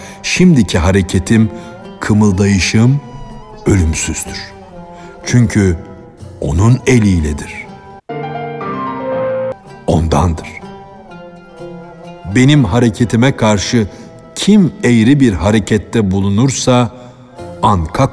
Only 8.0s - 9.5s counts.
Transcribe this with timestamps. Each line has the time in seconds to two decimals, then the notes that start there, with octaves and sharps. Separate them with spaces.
8.09 D3 A#3 F5
8.23 G5
8.35 F5
8.61 C3 G3 A#3 D6
8.73 C6
8.87 A#5
9.00 C5
9.12 A#2 F3 A#3 C5
9.29 A#4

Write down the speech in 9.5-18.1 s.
ondandır. benim hareketime karşı kim eğri bir harekette bulunursa, anka